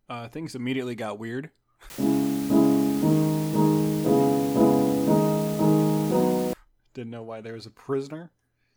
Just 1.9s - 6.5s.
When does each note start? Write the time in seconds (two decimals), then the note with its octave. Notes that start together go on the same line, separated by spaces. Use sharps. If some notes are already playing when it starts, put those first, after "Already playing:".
1.98 C#3 G#3 C#4 E4
2.50 C#3 G#3 C#4 E4
3.02 D#3 G#3 D#4
3.53 D#3 G#3 D#4
4.04 C#3 G#3 B3 E4
4.55 C#3 G#3 B3 E4
5.07 D#3 G#3 D#4
5.59 D#3 G#3 D#4
6.10 F#3 B3 D#4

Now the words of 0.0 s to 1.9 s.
Uh, things immediately got weird.